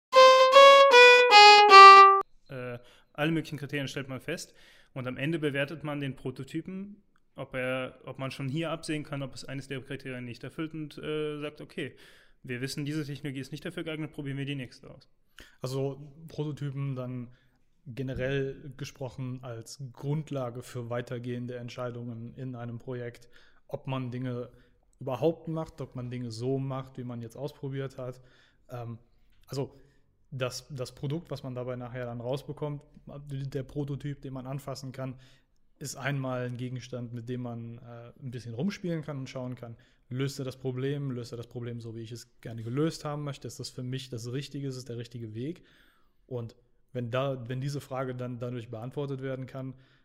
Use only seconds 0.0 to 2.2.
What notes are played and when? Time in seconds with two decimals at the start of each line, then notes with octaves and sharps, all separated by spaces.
0.14 C5
0.53 C#5
0.92 B4
1.31 G#4
1.70 G4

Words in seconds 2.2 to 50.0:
äh, alle möglichen Kriterien stellt man fest. Und am Ende bewertet man den Prototypen, ob, er, ob man schon hier absehen kann, ob es eines der Kriterien nicht erfüllt und äh, sagt, okay, wir wissen, diese Technologie ist nicht dafür geeignet, probieren wir die nächste aus. Also Prototypen dann generell gesprochen als Grundlage für weitergehende Entscheidungen in einem Projekt, ob man Dinge überhaupt macht, ob man Dinge so macht, wie man jetzt ausprobiert hat. Ähm, also das, das Produkt, was man dabei nachher dann rausbekommt, der Prototyp, den man anfassen kann, ist einmal ein Gegenstand, mit dem man äh, ein bisschen rumspielen kann und schauen kann, löst er das Problem, löst er das Problem so, wie ich es gerne gelöst haben möchte, ist das für mich das Richtige, ist es der richtige Weg? Und wenn, da, wenn diese Frage dann dadurch beantwortet werden kann,